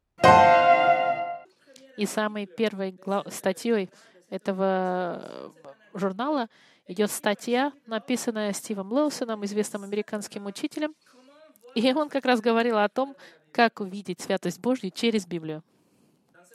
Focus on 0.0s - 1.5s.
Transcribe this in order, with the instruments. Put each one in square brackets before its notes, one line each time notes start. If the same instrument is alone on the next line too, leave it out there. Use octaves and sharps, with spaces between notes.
[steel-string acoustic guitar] C5 A5 [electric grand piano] D#5 F#5 C6 [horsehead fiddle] F5